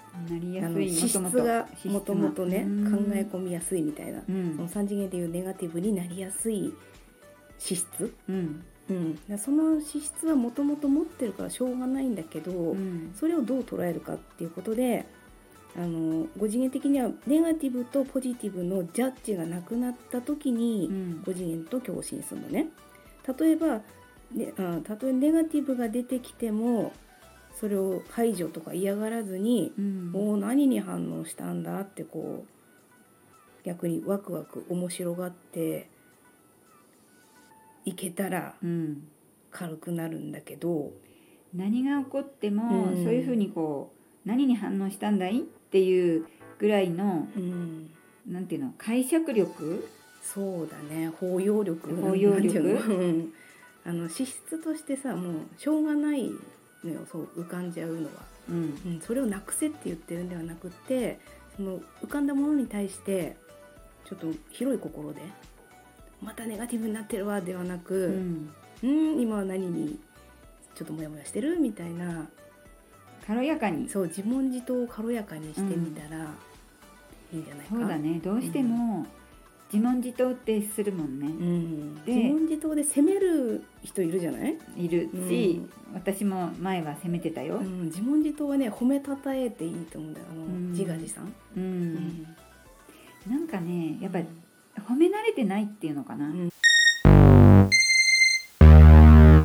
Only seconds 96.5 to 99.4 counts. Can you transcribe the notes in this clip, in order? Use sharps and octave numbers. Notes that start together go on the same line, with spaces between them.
A#6
G1
C7
D#2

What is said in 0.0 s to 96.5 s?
なりやすい資質がもともとねうん。考え込みやすいみたいな、うん。その3次元でいうネガティブになりやすい 資質、うん。うん、その資質はもともと持ってるからしょうがないんだけど、うん。それをどう捉えるかっていうことで あの5次元的にはネガティブとポジティブのジャッジがなくなった時にうん。5次元と共振するのね。例えば、ね、あたとえネガティブが出てきてもそれを排除とか嫌がらずにうん。おお何に反応したんだってこう逆にワクワク面白がっていけたらうん。軽くなるんだけど、何が起こっても、うん。そういうふうにこう何に反応したんだいっていうぐらいのうん、なんていうの解釈力？そうだね。包容力包容力？あの資質としてさもうしょうがないのよそう浮かんじゃうのは、うん。うん、それをなくせって言ってるんではなくってその浮かんだものに対してちょっと広い心でまたネガティブになってるわではなうく、ん。うん、今は何にちょっとモヤモヤしてる？みたいな。軽やかに。そう自問自答を軽やかにしてみたらいいんじゃないか。そうだね。どうしても、自問自答ってするもんね、うん、で自問自答で責める人いるじゃない、いるし、私も前は責めてたよ、うん、自問自答はね褒めたたえていいと思うんだよ自画自賛、うん。なんかねやっぱり褒め慣れてないっていうのかな、うん。